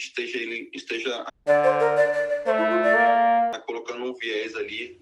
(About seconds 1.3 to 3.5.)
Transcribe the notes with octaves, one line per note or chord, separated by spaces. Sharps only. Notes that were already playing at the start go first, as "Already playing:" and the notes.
D3 D5
C5
A#4
D5
D5
D5
A3 C5
E4
F4
D5
A#3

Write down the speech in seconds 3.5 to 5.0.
colocando um viés ali,